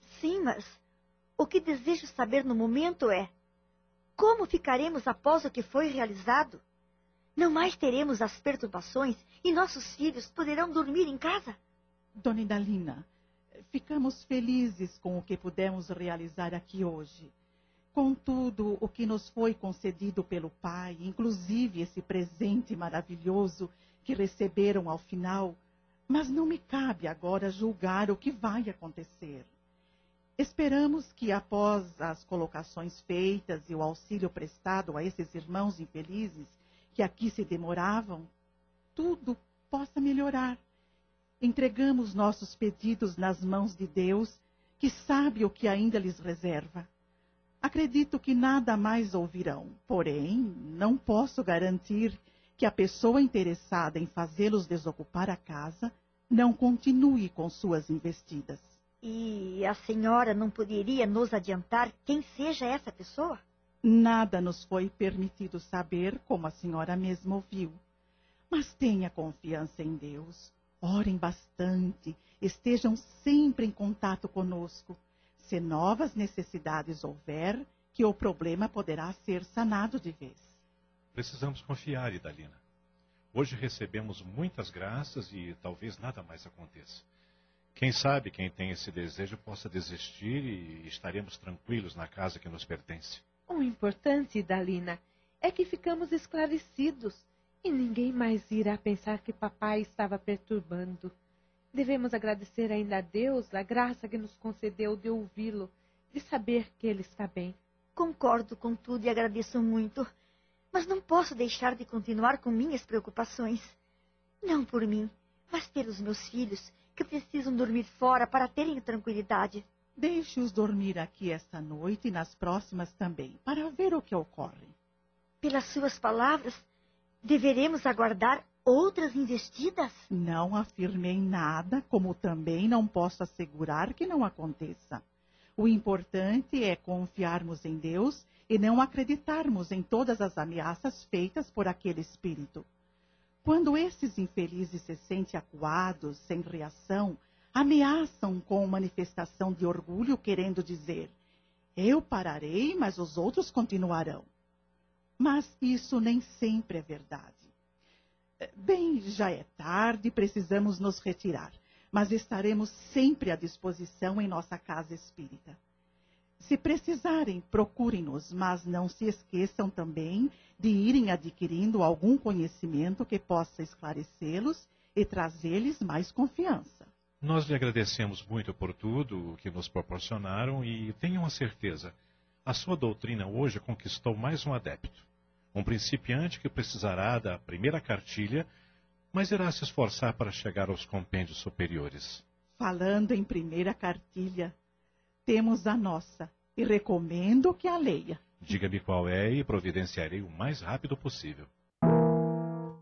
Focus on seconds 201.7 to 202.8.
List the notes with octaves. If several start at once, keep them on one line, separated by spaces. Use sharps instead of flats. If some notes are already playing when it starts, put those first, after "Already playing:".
E3 A#3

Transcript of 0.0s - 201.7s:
Sim, mas o que desejo saber no momento é como ficaremos após o que foi realizado? Não mais teremos as perturbações e nossos filhos poderão dormir em casa? Dona Idalina, ficamos felizes com o que pudemos realizar aqui hoje. Contudo, o que nos foi concedido pelo Pai, inclusive esse presente maravilhoso que receberam ao final, mas não me cabe agora julgar o que vai acontecer. Esperamos que, após as colocações feitas e o auxílio prestado a esses irmãos infelizes, que aqui se demoravam, tudo possa melhorar. Entregamos nossos pedidos nas mãos de Deus, que sabe o que ainda lhes reserva. Acredito que nada mais ouvirão, porém, não posso garantir que a pessoa interessada em fazê-los desocupar a casa não continue com suas investidas. E a senhora não poderia nos adiantar quem seja essa pessoa? Nada nos foi permitido saber, como a senhora mesma ouviu. Mas tenha confiança em Deus. Orem bastante, estejam sempre em contato conosco. Se novas necessidades houver, que o problema poderá ser sanado de vez. Precisamos confiar, Idalina. Hoje recebemos muitas graças e talvez nada mais aconteça. Quem sabe quem tem esse desejo possa desistir e estaremos tranquilos na casa que nos pertence. O importante, Idalina, é que ficamos esclarecidos e ninguém mais irá pensar que papai estava perturbando. Devemos agradecer ainda a Deus a graça que nos concedeu de ouvi-lo, de saber que ele está bem. Concordo com tudo e agradeço muito, mas não posso deixar de continuar com minhas preocupações. Não por mim, mas pelos meus filhos, que precisam dormir fora para terem tranquilidade. Deixe-os dormir aqui esta noite e nas próximas também, para ver o que ocorre. Pelas suas palavras, deveremos aguardar outras investidas? Não afirmei nada, como também não posso assegurar que não aconteça. O importante é confiarmos em Deus e não acreditarmos em todas as ameaças feitas por aquele espírito. Quando esses infelizes se sentem acuados, sem reação, ameaçam com manifestação de orgulho, querendo dizer: Eu pararei, mas os outros continuarão. Mas isso nem sempre é verdade. Bem, já é tarde, precisamos nos retirar, mas estaremos sempre à disposição em nossa casa espírita. Se precisarem, procurem-nos, mas não se esqueçam também de irem adquirindo algum conhecimento que possa esclarecê-los e trazer-lhes mais confiança. Nós lhe agradecemos muito por tudo o que nos proporcionaram e tenham a certeza, a sua doutrina hoje conquistou mais um adepto. Um principiante que precisará da primeira cartilha, mas irá se esforçar para chegar aos compêndios superiores. Falando em primeira cartilha, temos a nossa e recomendo que a leia. Diga-me qual é e providenciarei o mais rápido possível.